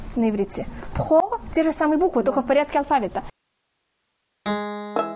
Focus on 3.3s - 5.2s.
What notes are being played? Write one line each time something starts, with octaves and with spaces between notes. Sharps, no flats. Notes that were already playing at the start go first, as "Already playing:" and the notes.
G#3
E3 E5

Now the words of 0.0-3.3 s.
на иврите? Пхор, те же самые буквы, только в порядке алфавита.